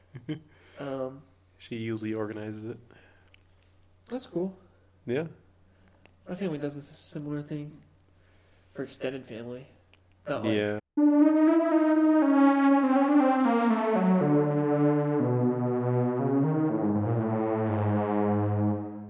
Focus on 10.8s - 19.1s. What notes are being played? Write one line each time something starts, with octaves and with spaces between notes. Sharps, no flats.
D4
D#4
D#4
E4
E4
D#4
D#4
C#4
C#4
C4
C#4
D4
C4
A#3
A3
F#3
D3
B2
C#3
D#3
A2
G#2
G#2
A#2
A2
G#2